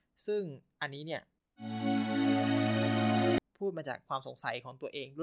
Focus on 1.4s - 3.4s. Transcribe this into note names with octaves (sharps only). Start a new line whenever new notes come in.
A2 A3 C#4 F#5
D#5
F4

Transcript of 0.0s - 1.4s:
ซึ่งอันนี้เนี่ย